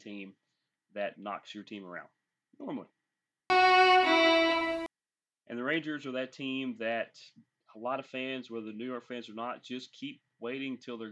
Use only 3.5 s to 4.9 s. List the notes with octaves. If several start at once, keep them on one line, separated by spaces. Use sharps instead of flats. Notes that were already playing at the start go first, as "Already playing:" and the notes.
Already playing: F#4
E4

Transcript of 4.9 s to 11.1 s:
And the Rangers are that team that a lot of fans, whether New York fans or not, just keep waiting till they're